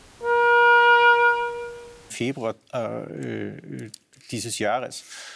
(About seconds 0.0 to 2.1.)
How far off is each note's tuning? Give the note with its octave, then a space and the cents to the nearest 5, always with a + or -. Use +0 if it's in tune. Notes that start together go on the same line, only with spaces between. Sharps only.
A#4 +40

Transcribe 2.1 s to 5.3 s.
Februar dieses Jahres,